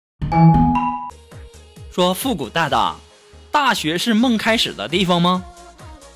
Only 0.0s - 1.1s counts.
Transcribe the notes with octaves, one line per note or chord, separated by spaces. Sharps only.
D#3
E3 G#5
B3
B5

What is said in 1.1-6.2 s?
：“说复古大大，大学是梦开始的地方吗？